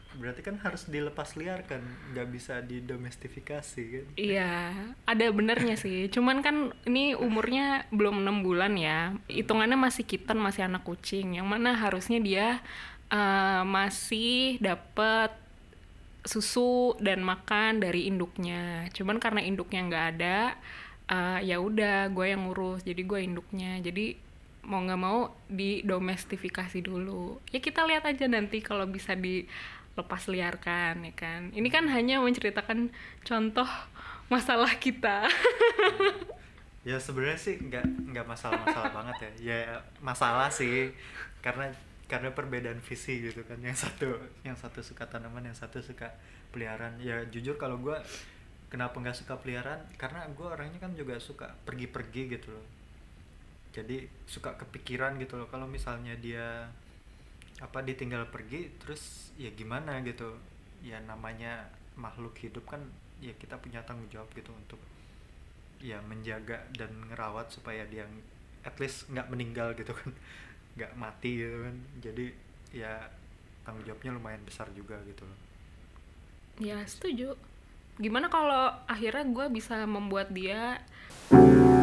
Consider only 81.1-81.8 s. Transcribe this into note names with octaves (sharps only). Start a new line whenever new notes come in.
D2 C3 F#3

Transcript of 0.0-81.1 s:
berarti kan harus dilepas liar kan nggak bisa didomestifikasi kan Iya, ada benernya sih. Cuman kan ini umurnya belum enam bulan ya. Hitungannya masih kitten, masih anak kucing. Yang mana harusnya dia eh, masih dapet susu dan makan dari induknya. Cuman karena induknya nggak ada, eh, ya udah gue yang ngurus. Jadi gue induknya. Jadi mau nggak mau didomestifikasi dulu. Ya kita lihat aja nanti kalau bisa dilepas liarkan ya kan. Ini kan hanya menceritakan contoh masalah kita. ya sebenarnya sih nggak nggak masalah-masalah banget ya ya masalah sih karena karena perbedaan visi gitu kan. Yang satu yang satu suka tanaman yang satu suka peliharaan. Ya jujur kalau gue kenapa nggak suka peliharaan? Karena gue orangnya kan juga suka pergi-pergi gitu loh. Jadi suka kepikiran gitu loh. Kalau misalnya dia apa ditinggal pergi terus ya gimana gitu. Ya namanya makhluk hidup kan ya kita punya tanggung jawab gitu untuk ya menjaga dan ngerawat supaya dia at least nggak meninggal gitu kan nggak mati gitu kan jadi ya tanggung jawabnya lumayan besar juga gitu loh ya setuju. Gimana kalau akhirnya gue bisa membuat dia